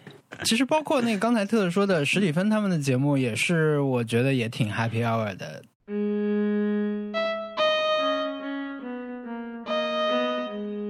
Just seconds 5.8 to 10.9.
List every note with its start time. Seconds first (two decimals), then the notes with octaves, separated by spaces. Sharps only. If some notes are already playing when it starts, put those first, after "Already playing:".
5.88 G#3
7.14 E5
7.57 D#5
7.99 C#4
8.41 C#4
8.82 B3
9.25 A#3
9.66 A#3 D#5
10.08 B3
10.50 G#3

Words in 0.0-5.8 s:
其实包括那个刚才特特说的史蒂芬他们的节目，也是我觉得也挺 happy hour 的。